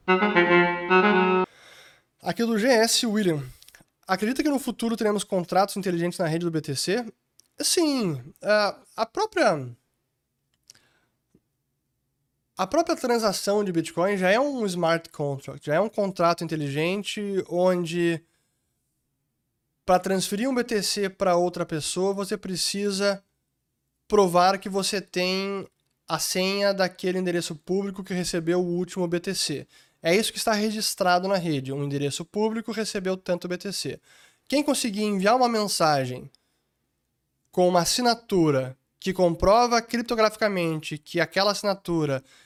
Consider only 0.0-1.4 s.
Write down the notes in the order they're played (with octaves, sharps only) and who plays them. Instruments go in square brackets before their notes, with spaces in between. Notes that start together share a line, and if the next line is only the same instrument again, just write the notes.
[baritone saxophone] F#3
G#3
F3
F3
F#3
G#3
F#3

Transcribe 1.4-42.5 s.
Aqui do GS William. Acredita que no futuro teremos contratos inteligentes na rede do BTC? Sim, a própria. A própria transação de Bitcoin já é um smart contract, já é um contrato inteligente onde para transferir um BTC para outra pessoa, você precisa provar que você tem a senha daquele endereço público que recebeu o último BTC. É isso que está registrado na rede. Um endereço público recebeu tanto BTC. Quem conseguir enviar uma mensagem com uma assinatura que comprova criptograficamente que aquela assinatura